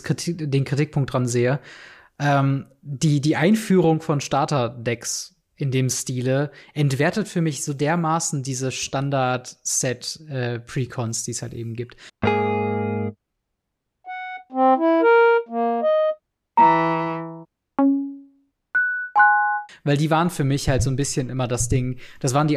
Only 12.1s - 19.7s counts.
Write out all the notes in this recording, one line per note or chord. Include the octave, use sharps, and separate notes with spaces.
G#2 A#3 G#4
F#5
C4
E4
A#4
A#3
D#5
E3 A#5
C#4
F#6
G#5 C6 F#6